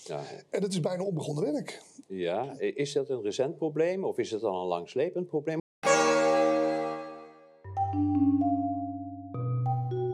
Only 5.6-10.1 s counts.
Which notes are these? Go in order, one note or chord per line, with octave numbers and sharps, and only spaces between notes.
D#2 A#3 C#5
G2
G5
D4
C#4
F5
B2
G5
F#4